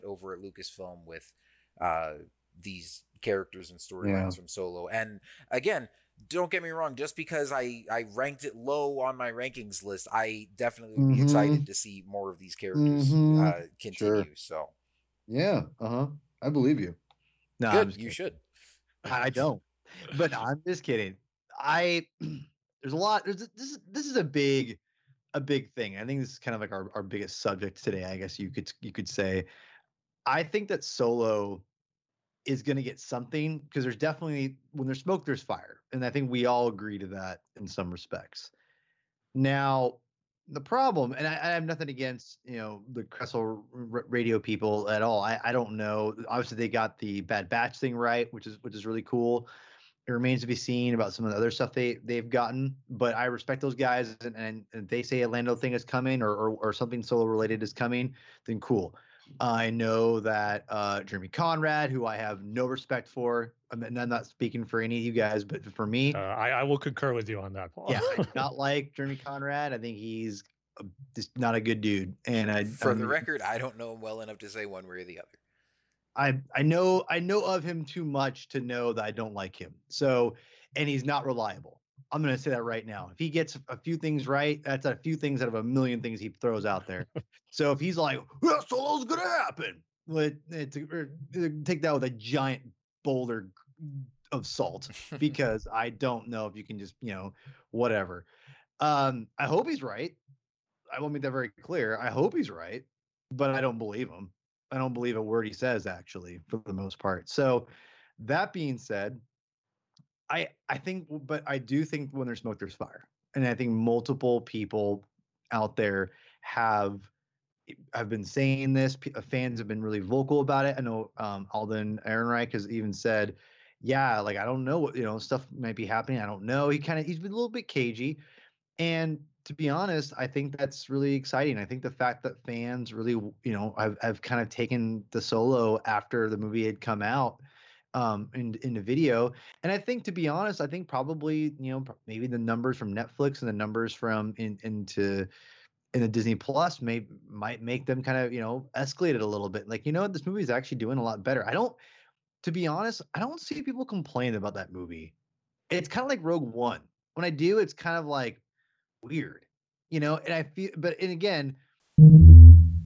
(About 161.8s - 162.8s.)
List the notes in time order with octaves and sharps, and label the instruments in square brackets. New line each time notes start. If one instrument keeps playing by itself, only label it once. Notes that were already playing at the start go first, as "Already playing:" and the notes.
[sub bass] D#3
D#3
E2